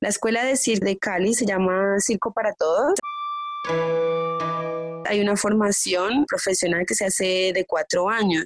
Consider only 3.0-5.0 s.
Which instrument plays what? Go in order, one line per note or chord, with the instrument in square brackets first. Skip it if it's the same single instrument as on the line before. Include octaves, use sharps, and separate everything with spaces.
[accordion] D6
[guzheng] E3 B4 C#5
E3 D#5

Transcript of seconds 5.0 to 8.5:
Hay una formación profesional que se hace de cuatro años.